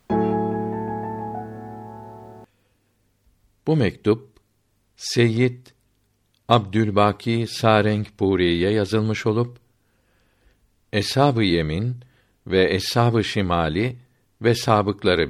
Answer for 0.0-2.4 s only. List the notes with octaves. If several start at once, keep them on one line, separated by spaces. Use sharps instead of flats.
A2 F#3 A3 G#5
G#5
G#5
A5
G#5
A5
G#5
F#5